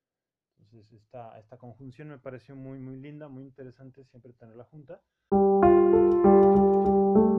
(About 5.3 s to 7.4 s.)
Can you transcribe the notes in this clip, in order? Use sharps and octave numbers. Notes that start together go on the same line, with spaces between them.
G3
F4
A4
G3
G3
G3
A3